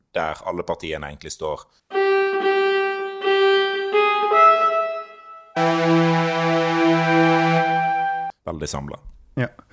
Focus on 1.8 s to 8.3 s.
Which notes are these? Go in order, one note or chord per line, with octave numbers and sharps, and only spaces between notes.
G4
G4
G4
G#4
E5
E3 G5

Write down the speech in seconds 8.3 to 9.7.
veldig samla. Ja.